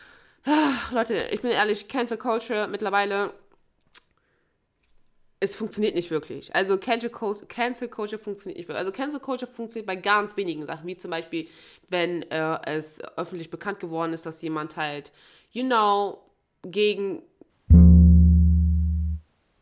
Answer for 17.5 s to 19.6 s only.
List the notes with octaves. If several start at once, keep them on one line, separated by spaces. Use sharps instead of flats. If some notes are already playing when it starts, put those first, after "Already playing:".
D#2 F3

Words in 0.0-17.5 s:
Ach, Leute, ich bin ehrlich, Cancel Culture mittlerweile es funktioniert nicht wirklich. Also Cancel Culture, Cancel Culture funktioniert nicht wirklich. Also Cancel Culture funktioniert bei ganz wenigen Sachen, wie zum Beispiel, wenn äh, es öffentlich bekannt geworden ist, dass jemand halt, you know, gegen